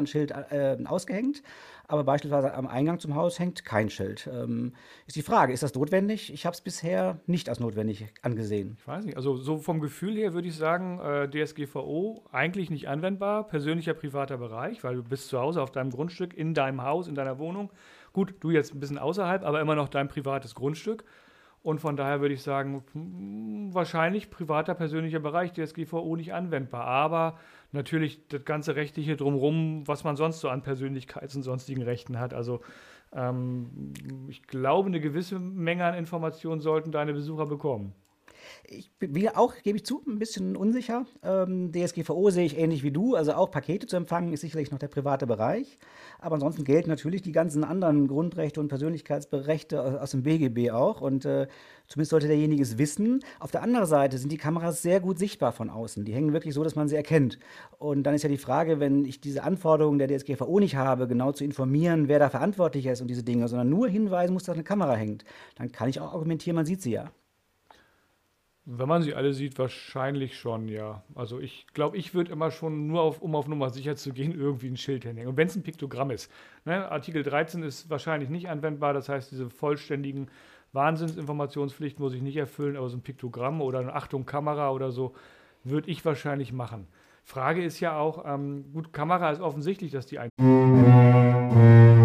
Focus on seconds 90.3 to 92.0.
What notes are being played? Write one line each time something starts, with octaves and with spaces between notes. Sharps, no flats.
C3
B2
A#2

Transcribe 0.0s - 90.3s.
ein Schild äh, ausgehängt. Aber beispielsweise am Eingang zum Haus hängt kein Schild. Ähm, ist die Frage, ist das notwendig? Ich habe es bisher nicht als notwendig angesehen. Ich weiß nicht. Also so vom Gefühl her würde ich sagen, äh, DSGVO eigentlich nicht anwendbar, persönlicher privater Bereich, weil du bist zu Hause auf deinem Grundstück, in deinem Haus, in deiner Wohnung. Gut, du jetzt ein bisschen außerhalb, aber immer noch dein privates Grundstück. Und von daher würde ich sagen, hm, wahrscheinlich privater persönlicher Bereich, DSGVO nicht anwendbar. Aber natürlich das ganze Rechtliche drumherum, was man sonst so an Persönlichkeits- und sonstigen Rechten hat. Also ähm, ich glaube, eine gewisse Menge an Informationen sollten deine Besucher bekommen. Ich bin auch, gebe ich zu, ein bisschen unsicher. Ähm, DSGVO sehe ich ähnlich wie du. Also auch Pakete zu empfangen ist sicherlich noch der private Bereich. Aber ansonsten gelten natürlich die ganzen anderen Grundrechte und Persönlichkeitsrechte aus, aus dem BGB auch. Und äh, zumindest sollte derjenige es wissen. Auf der anderen Seite sind die Kameras sehr gut sichtbar von außen. Die hängen wirklich so, dass man sie erkennt. Und dann ist ja die Frage, wenn ich diese Anforderungen der DSGVO nicht habe, genau zu informieren, wer da verantwortlich ist und diese Dinge, sondern nur hinweisen muss, dass eine Kamera hängt, dann kann ich auch argumentieren, man sieht sie ja. Wenn man sie alle sieht, wahrscheinlich schon, ja. Also ich glaube, ich würde immer schon nur auf, um auf Nummer sicher zu gehen, irgendwie ein Schild hinhängen. Und wenn es ein Piktogramm ist. Ne? Artikel 13 ist wahrscheinlich nicht anwendbar, das heißt, diese vollständigen Wahnsinnsinformationspflichten muss ich nicht erfüllen, aber so ein Piktogramm oder eine Achtung Kamera oder so würde ich wahrscheinlich machen. Frage ist ja auch, ähm, gut, Kamera ist offensichtlich, dass die einen